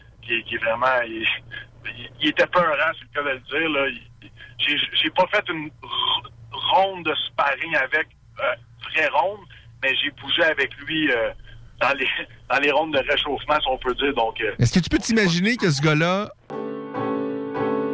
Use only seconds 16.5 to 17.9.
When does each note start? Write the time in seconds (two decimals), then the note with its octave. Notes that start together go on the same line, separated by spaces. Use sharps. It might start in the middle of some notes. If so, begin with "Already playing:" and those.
Already playing: D3 A3 C#4 G4 B4
16.94 D3 A3 C#4 G4 B4
17.55 D3 A3 C#4 G4 B4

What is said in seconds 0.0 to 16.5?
qui, est- qui est vraiment... Il, était peurant, c'est le cas de le dire. Là. J'ai j'ai pas fait une ronde de sparring avec, euh, vraie ronde, mais j'ai bougé avec lui euh, dans, les, dans les rondes de réchauffement, si on peut dire. Donc, euh, Est-ce que tu peux t'imaginer que ce gars-là